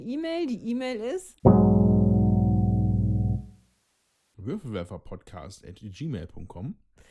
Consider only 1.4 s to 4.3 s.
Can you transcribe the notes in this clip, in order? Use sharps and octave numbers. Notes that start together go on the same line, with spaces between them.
B1 G#2 F#3 G#3